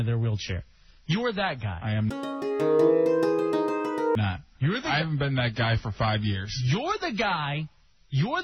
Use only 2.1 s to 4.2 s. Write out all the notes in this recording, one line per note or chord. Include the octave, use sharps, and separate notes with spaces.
C#4
D#5
G#4
D#3
E3
C5
G#4
C5
D#4
C5
B4
A#4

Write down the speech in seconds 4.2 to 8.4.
not. You're the I haven't been that guy for five years. You're the guy. You're